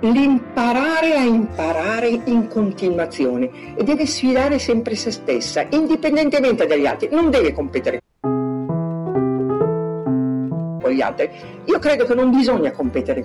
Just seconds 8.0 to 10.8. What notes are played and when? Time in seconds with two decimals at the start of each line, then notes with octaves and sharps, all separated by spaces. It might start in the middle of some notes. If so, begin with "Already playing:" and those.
8.24 C3 G#4
8.69 E3
9.06 F#4
9.15 C3 G4
9.39 G4
9.49 G#4
9.61 E3 A4
10.06 C3
10.51 E3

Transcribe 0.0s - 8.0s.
l'imparare a imparare in continuazione e deve sfidare sempre se stessa, indipendentemente dagli altri, non deve competere